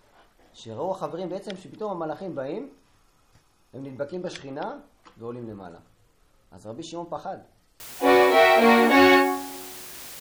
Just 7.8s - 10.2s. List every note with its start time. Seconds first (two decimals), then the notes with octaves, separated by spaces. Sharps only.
8.03 C#4 F#4 B4 D5
8.31 F#4 A#4 E5 G5
8.60 A#3 D4 F#4
8.89 C#4 F#4 C#5 F#5